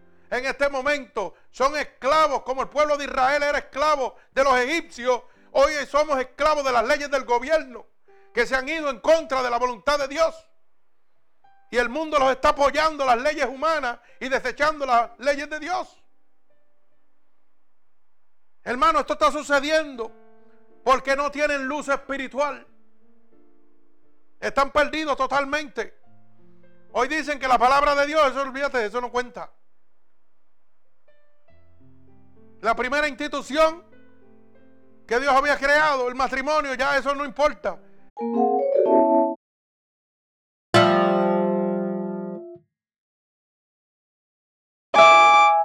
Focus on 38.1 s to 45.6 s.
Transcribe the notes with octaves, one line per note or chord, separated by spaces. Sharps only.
A#3 A#4 G#5
C4 G#4 A#4 F5 F#5
C5 C#5
F#4 G4 A4 A#4 D5
B3 C#4 E4 C#5 E5 A5
F3 G3 F4 E5
E5 G#5 D6